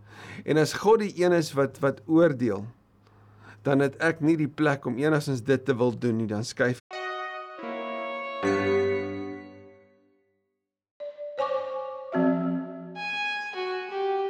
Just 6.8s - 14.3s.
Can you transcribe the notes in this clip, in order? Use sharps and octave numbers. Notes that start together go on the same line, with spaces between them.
F#4 D#5 F#5
A#3 E4 C#5
G2 B3 B6 C#7
D5
C5 C#5 G#5 C#6 D6
F3 C4 F#4 E5
G#5
F#4
G4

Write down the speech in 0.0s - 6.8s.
En as God die een is wat wat oordeel, dan het ek nie die plek om enigstens dit te wil doen nie, dan skuif